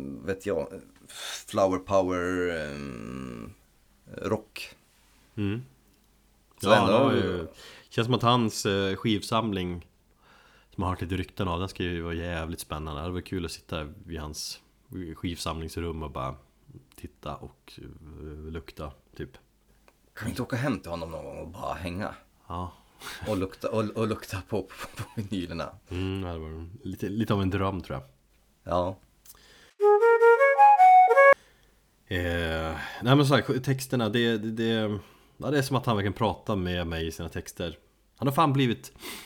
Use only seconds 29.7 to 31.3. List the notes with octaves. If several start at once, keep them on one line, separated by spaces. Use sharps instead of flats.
G#4
A#4
A#4
C#5
G#5
F#5
A#4
C#5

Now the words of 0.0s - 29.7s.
vet jag, flower power, eh, rock. Mm. Så ja, ändå- han har ju Känns som att hans eh, skivsamling Som jag har hört lite rykten av, den ska ju vara jävligt spännande Det var kul att sitta vid hans skivsamlingsrum och bara Titta och eh, lukta, typ Kan vi inte åka hem till honom någon gång och bara hänga? Ja, Och lukta, och, och lukta på, på, på vinylerna. mm, det var lite, lite av en dröm tror jag Ja.